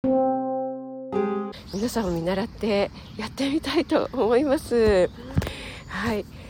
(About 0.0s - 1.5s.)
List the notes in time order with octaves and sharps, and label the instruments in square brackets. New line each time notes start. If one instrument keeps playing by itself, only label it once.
[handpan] C4
[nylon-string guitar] G#3 G4 G#4